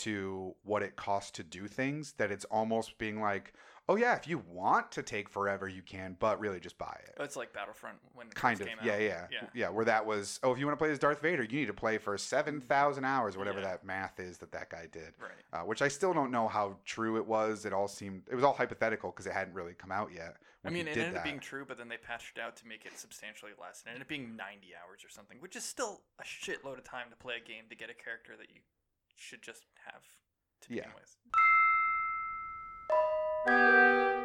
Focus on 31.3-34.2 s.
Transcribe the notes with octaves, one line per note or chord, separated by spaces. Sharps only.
E6 C7
D#5 B5
B3 G4 F#5 G#6
A#4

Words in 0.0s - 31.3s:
to what it costs to do things that it's almost being like, oh yeah, if you want to take forever, you can, but really just buy it. It's like Battlefront when it Kind of, came yeah, out. yeah, yeah. yeah. Where that was, oh, if you want to play as Darth Vader, you need to play for seven thousand hours, or whatever Yeah. that math is that that guy did. Right. Uh, which I still don't know how true it was. It all seemed it was all hypothetical because it hadn't really come out yet. I mean, it ended up being true, but then they patched it out to make it substantially less. It ended up being 90 hours or something, which is still a shitload of time to play a game to get a character that you should just have to begin Yeah. with.